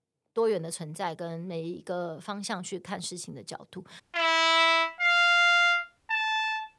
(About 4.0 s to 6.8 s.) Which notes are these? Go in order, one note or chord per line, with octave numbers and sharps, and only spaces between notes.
E4
F5
A5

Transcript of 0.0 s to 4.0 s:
多元的存在，跟每一个方向去看事情的角度。